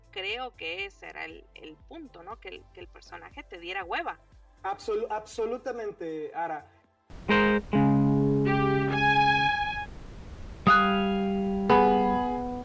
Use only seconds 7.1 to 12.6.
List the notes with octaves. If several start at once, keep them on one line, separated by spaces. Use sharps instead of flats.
G#3 A#4 C5
C#3 G#3
G4
G#5
G3 F5 G#5 D#6 F#6
B3 G#4 B5